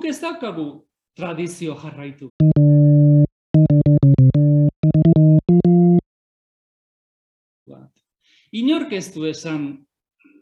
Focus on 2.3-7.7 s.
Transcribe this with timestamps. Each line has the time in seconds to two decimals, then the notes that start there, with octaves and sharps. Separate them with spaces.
2.40 D#3
2.56 D3
3.54 D#3
3.70 D3
3.86 D3
4.03 C#3
4.18 C3
4.35 D3
4.83 D#3
4.94 D#3
5.05 E3
5.16 D#3
5.49 F3
5.65 F3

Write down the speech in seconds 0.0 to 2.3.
ez daukagu tradizio jarraitu